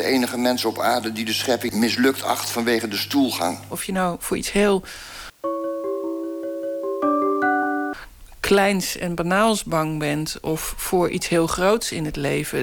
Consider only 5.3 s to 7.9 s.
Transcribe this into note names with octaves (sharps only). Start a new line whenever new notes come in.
E4 C#5 C#6
C#5
G4
E4
C#5
C#5
C#5
G4
D4 D5 D6
G4
D4 F#5 F#6
D4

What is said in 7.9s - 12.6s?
kleins en banaals bang bent of voor iets heel groots in het leven,